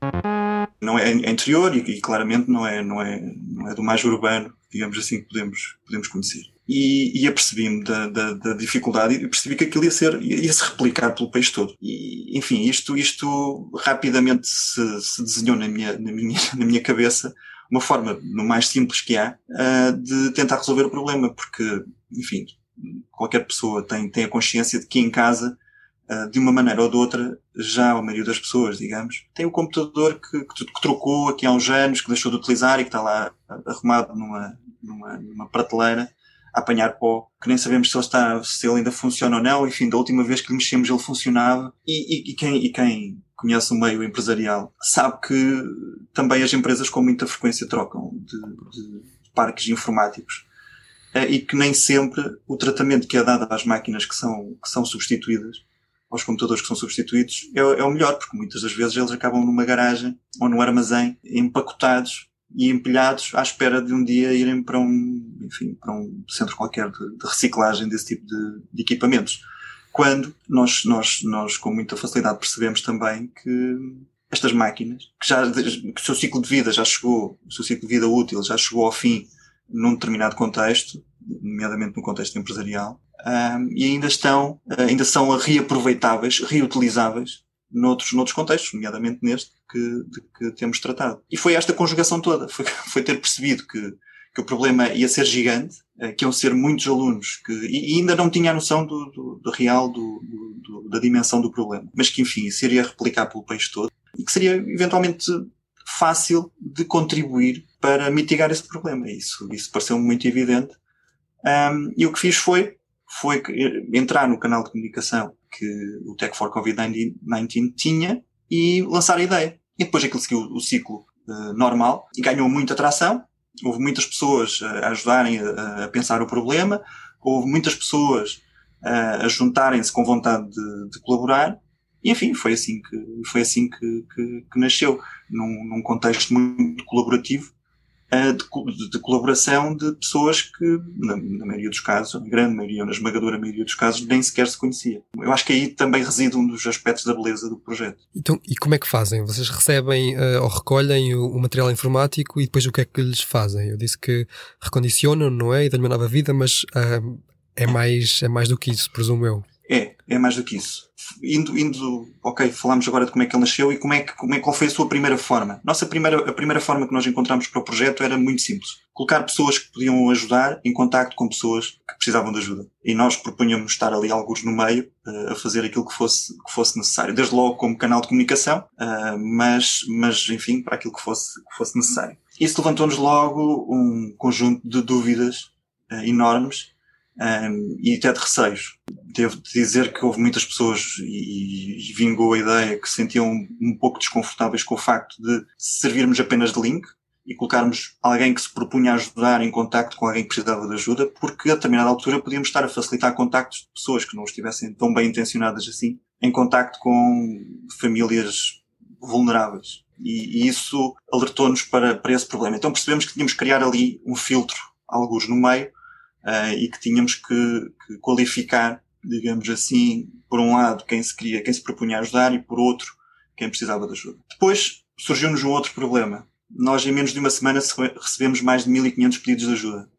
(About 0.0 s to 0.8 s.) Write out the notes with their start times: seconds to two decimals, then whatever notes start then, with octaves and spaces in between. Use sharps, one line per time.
0.02 C#3
0.13 F2
0.24 G#3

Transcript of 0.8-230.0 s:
Não é, é interior e, e, claramente não é, não, é, não é do mais urbano, digamos assim, que podemos, podemos conhecer. E, e apercebi-me da, da, da, dificuldade e percebi que aquilo ia ser, ia se replicar pelo país todo. E, enfim, isto, isto rapidamente se, se desenhou na minha, na minha, na minha cabeça uma forma, no mais simples que há, uh, de tentar resolver o problema, porque, enfim, qualquer pessoa tem, tem a consciência de que em casa, uh, de uma maneira ou de outra, já a maioria das pessoas, digamos, tem o computador que, que, que, trocou aqui há uns anos, que deixou de utilizar e que está lá arrumado numa, numa, numa prateleira a apanhar pó, que nem sabemos se ele, está, se ele ainda funciona ou não. Enfim, da última vez que mexemos ele funcionava. E, e, e, quem, e quem conhece o meio empresarial sabe que também as empresas com muita frequência trocam de, de parques informáticos e que nem sempre o tratamento que é dado às máquinas que são, que são substituídas, aos computadores que são substituídos, é, é o melhor, porque muitas das vezes eles acabam numa garagem ou num armazém empacotados e empilhados à espera de um dia irem para um, enfim, para um centro qualquer de, de reciclagem desse tipo de, de, equipamentos. Quando nós, nós, nós com muita facilidade percebemos também que estas máquinas, que já que o seu ciclo de vida já chegou, o seu ciclo de vida útil já chegou ao fim num determinado contexto, nomeadamente no contexto empresarial, um, e ainda estão, ainda são reaproveitáveis, reutilizáveis noutros, noutros contextos, nomeadamente neste que, que temos tratado. E foi esta conjugação toda, foi, foi ter percebido que, que o problema ia ser gigante, eh, que iam ser muitos alunos que, e ainda não tinha a noção do, do, do real, do, do, da dimensão do problema, mas que enfim seria replicar pelo país todo e que seria eventualmente fácil de contribuir para mitigar esse problema. Isso, isso pareceu muito evidente. Um, e o que fiz foi, foi entrar no canal de comunicação que o Tech for Covid-19 tinha e lançar a ideia. E depois aquilo seguiu o ciclo uh, normal e ganhou muita atração. Houve muitas pessoas a ajudarem a, a pensar o problema, houve muitas pessoas uh, a juntarem-se com vontade de, de, colaborar. E enfim, foi assim que, foi assim que, que, que nasceu, num, num contexto muito colaborativo de, de, colaboração de pessoas que, na, na, maioria dos casos, na grande maioria, na esmagadora maioria dos casos, nem sequer se conhecia. Eu acho que aí também reside um dos aspectos da beleza do projeto. Então, e como é que fazem? Vocês recebem uh, ou recolhem o, o, material informático e depois o que é que lhes fazem? Eu disse que recondicionam, não é? E dão uma nova vida, mas uh, é, mais, é mais do que isso, presumo eu. É, é mais do que isso. Indo, indo, ok, falamos agora de como é que ele nasceu e como é que, como é, qual foi a sua primeira forma. Nossa primeira, a primeira forma que nós encontramos para o projeto era muito simples. Colocar pessoas que podiam ajudar em contacto com pessoas que precisavam de ajuda. E nós propunhamos estar ali alguns no meio uh, a fazer aquilo que fosse, que fosse necessário. Desde logo como canal de comunicação, uh, mas, mas enfim, para aquilo que fosse, que fosse necessário. Isso levantou-nos logo um conjunto de dúvidas uh, enormes um, e até de receios. Devo dizer que houve muitas pessoas e, e, vingou a ideia que se sentiam um pouco desconfortáveis com o facto de servirmos apenas de link e colocarmos alguém que se propunha a ajudar em contacto com alguém que precisava de ajuda, porque a determinada altura podíamos estar a facilitar contactos de pessoas que não estivessem tão bem intencionadas assim, em contacto com famílias vulneráveis. E, e isso alertou-nos para, para esse problema. Então percebemos que tínhamos que criar ali um filtro, alguns no meio, uh, e que tínhamos que, que, qualificar, digamos assim, por um lado quem se queria, quem se propunha ajudar e por outro quem precisava de ajuda. Depois surgiu-nos um outro problema. Nós em menos de uma semana recebemos mais de 1500 pedidos de ajuda.